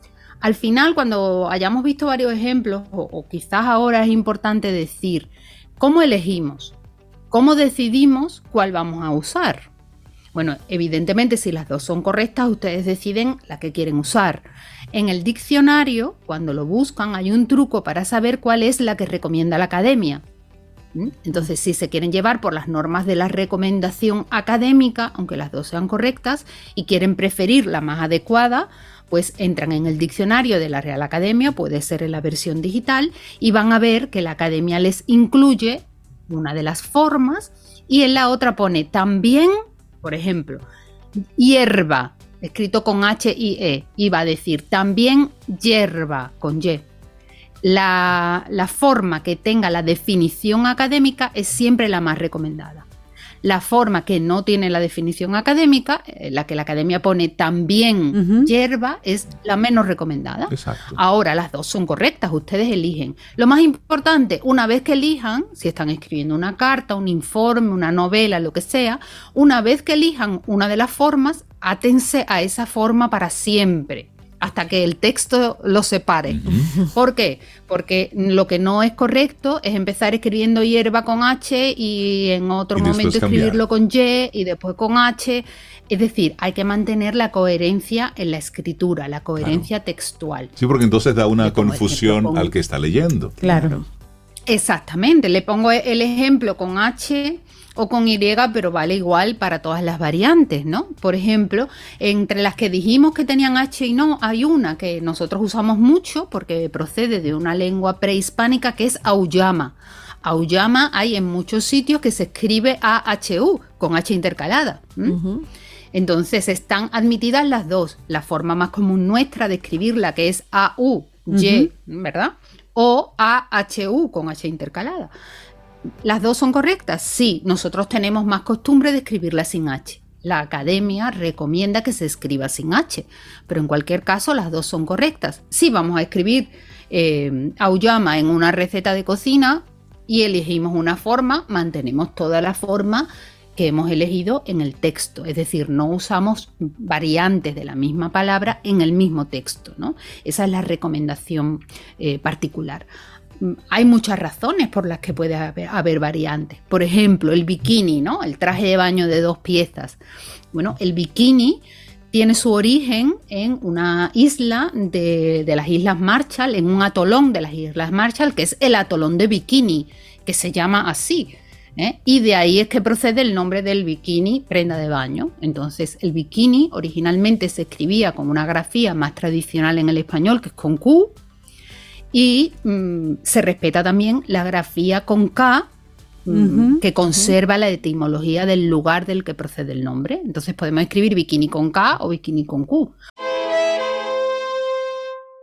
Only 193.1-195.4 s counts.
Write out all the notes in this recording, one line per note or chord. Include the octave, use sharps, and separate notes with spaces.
A3 E4 G#4 C5
E5
C5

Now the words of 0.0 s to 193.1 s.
Al final, cuando hayamos visto varios ejemplos, o, quizás ahora es importante decir, ¿cómo elegimos? ¿Cómo decidimos cuál vamos a usar? Bueno, evidentemente si las dos son correctas, ustedes deciden la que quieren usar. En el diccionario, cuando lo buscan, hay un truco para saber cuál es la que recomienda la academia. Entonces, si se quieren llevar por las normas de la recomendación académica, aunque las dos sean correctas, y quieren preferir la más adecuada, pues entran en el diccionario de la Real Academia, puede ser en la versión digital, y van a ver que la Academia les incluye una de las formas y en la otra pone también, por ejemplo, hierba, escrito con H y E, y va a decir también hierba con Y la, forma que tenga la definición académica es siempre la más recomendada. La forma que no tiene la definición académica, eh, la que la academia pone también hierba, es la menos recomendada. Ahora, las dos son correctas, ustedes eligen. Lo más importante, una vez que elijan, si están escribiendo una carta, un informe, una novela, lo que sea, una vez que elijan una de las formas, átense a esa forma para siempre hasta que el texto lo separe. ¿Por qué? Porque lo que no es correcto es empezar escribiendo hierba con H y en otro momento escribirlo con Y y después con H. Es decir, hay que mantener la coherencia en la escritura, la coherencia textual. Sí, porque entonces da una confusión al que está leyendo. Claro. Exactamente. Le pongo el ejemplo con H o con Y, pero vale igual para todas las variantes, ¿no? Por ejemplo, entre las que dijimos que tenían H y no, hay una que nosotros usamos mucho porque procede de una lengua prehispánica que es Auyama. Auyama hay en muchos sitios que se escribe A-H-U, con H intercalada. Entonces están admitidas las dos. La forma más común nuestra de escribirla, que es A-U, Y, ¿verdad? O A-H-U con H intercalada. ¿Las dos son correctas? Sí, nosotros tenemos más costumbre de escribirla sin H. La academia recomienda que se escriba sin H, pero en cualquier caso las dos son correctas. Si vamos a escribir eh, auyama en una receta de cocina y elegimos una forma, mantenemos toda la forma que hemos elegido en el texto, es decir, no usamos variantes de la misma palabra en el mismo texto, ¿no? Esa es la recomendación eh, particular hay muchas razones por las que puede haber, variantes. Por ejemplo, el bikini, ¿no? El traje de baño de dos piezas. Bueno, el bikini tiene su origen en una isla de, las Islas Marshall, en un atolón de las Islas Marshall, que es el atolón de Bikini, que se llama así. ¿eh? Y de ahí es que procede el nombre del bikini, prenda de baño. Entonces, el bikini originalmente se escribía con una grafía más tradicional en el español, que es con Q, y mm, se respeta también la grafía con K mm, que conserva la etimología del lugar del que procede el nombre. Entonces podemos escribir bikini con K o bikini con Q.